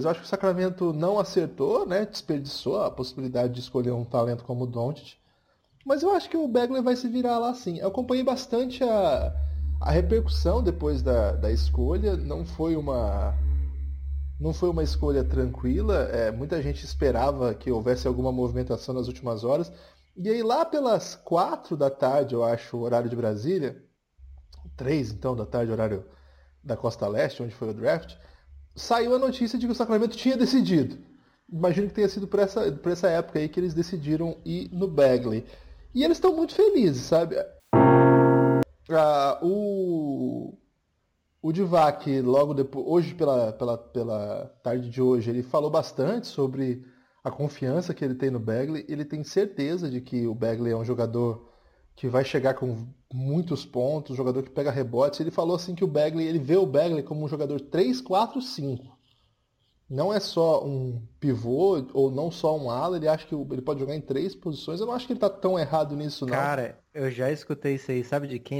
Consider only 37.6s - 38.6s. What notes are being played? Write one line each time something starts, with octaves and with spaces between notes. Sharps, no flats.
C3 F3 A#3 C#4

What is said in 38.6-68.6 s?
Ah, o, o Divac, logo depois, hoje pela, pela, pela tarde de hoje, ele falou bastante sobre a confiança que ele tem no Bagley. Ele tem certeza de que o Bagley é um jogador que vai chegar com muitos pontos, um jogador que pega rebotes. Ele falou assim que o Bagley, ele vê o Bagley como um jogador 3, 4, 5. Não é só um pivô ou não só um ala, ele acha que ele pode jogar em três posições. Eu não acho que ele tá tão errado nisso, não. Cara, eu já escutei isso aí, sabe de quem?